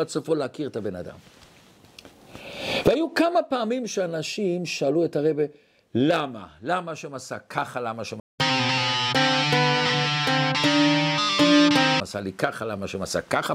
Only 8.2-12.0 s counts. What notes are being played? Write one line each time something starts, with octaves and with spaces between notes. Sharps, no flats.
D#3 C4
C3
B2
C3
B2
D3 C4
B3
D#3
D3
C4
D3
D#3 D4
G#3
G3
F3 D4
F3
D#3 C4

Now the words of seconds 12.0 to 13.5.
עשה לי ככה, למה שם עשה ככה